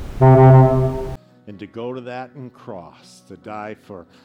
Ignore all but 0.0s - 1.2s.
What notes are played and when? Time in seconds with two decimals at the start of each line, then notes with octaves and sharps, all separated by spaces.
0.20 C3
0.35 C3
0.51 C3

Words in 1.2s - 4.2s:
and to go to that and cross, to die for